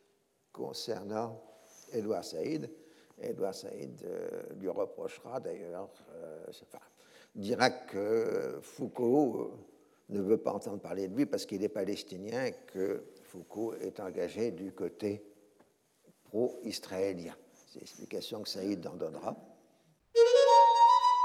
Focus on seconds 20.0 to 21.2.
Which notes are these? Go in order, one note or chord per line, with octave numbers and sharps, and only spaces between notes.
A#4
B4
C#5
A#5
A#5
B5
B5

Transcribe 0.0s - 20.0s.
concernant Edouard Saïd. Edouard Saïd euh, lui reprochera d'ailleurs, euh, dira que Foucault ne veut pas entendre parler de lui parce qu'il est palestinien et que Foucault est engagé du côté pro-israélien. C'est l'explication que Saïd en donnera.